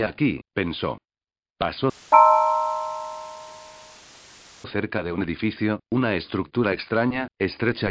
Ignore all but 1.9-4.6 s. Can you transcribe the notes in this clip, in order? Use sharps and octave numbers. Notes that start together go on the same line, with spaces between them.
D#5 A5 A#5 C6 E6 D7